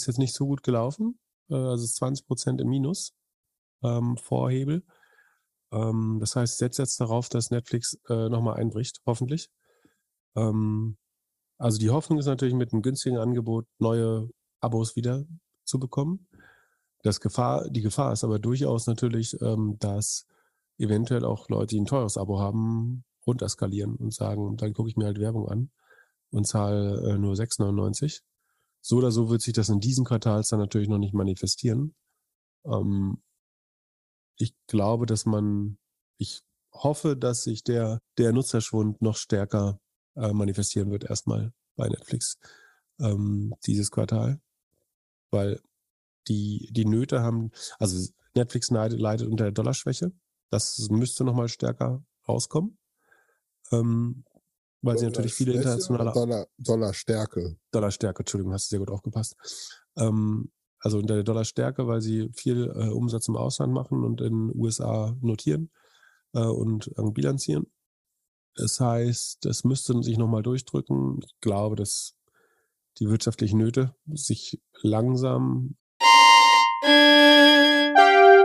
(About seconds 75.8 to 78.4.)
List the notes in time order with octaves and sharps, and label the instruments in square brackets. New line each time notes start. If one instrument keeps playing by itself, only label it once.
[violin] A#5 C6
D4 G#6
[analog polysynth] G4 F5 G5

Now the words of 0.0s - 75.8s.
ist jetzt nicht so gut gelaufen. Äh, also ist 20 Prozent im Minus ähm, Vorhebel. Ähm, das heißt, ich setze jetzt darauf, dass Netflix äh, nochmal einbricht, hoffentlich. Ähm, also die Hoffnung ist natürlich mit einem günstigen Angebot neue Abos wieder zu bekommen. Das Gefahr, die Gefahr ist aber durchaus natürlich, ähm, dass eventuell auch Leute, die ein teures Abo haben, runterskalieren und sagen, dann gucke ich mir halt Werbung an und zahle äh, nur 6,99. So oder so wird sich das in diesem Quartal dann natürlich noch nicht manifestieren. Ähm, ich glaube, dass man, ich hoffe, dass sich der, der Nutzerschwund noch stärker äh, manifestieren wird, erstmal bei Netflix ähm, dieses Quartal. Weil die, die Nöte haben, also Netflix leidet, leidet unter der Dollarschwäche. Das müsste nochmal stärker rauskommen. Ähm, weil sie natürlich viele internationale Dollar, Dollarstärke. Dollarstärke, Entschuldigung, hast du sehr gut aufgepasst. Ähm, also unter der Dollarstärke, weil sie viel äh, Umsatz im Ausland machen und in USA notieren äh, und äh, bilanzieren. Das heißt, das müsste sich nochmal durchdrücken. Ich glaube, dass die wirtschaftlichen Nöte sich langsam,